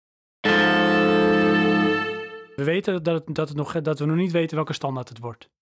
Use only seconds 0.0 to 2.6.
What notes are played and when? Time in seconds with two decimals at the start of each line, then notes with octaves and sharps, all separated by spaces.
0.45 G#2 F3 A4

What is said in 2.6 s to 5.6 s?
We weten dat, het, dat, het nog, dat we nog niet weten welke standaard het wordt.